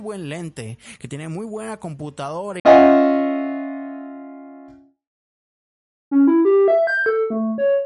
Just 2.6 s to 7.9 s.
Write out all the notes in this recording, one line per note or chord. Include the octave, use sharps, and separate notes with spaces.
C#4 F4 D#5 E5 F#5 G#5
C#4
E4
G4
E5
G6
A4
A3
C#5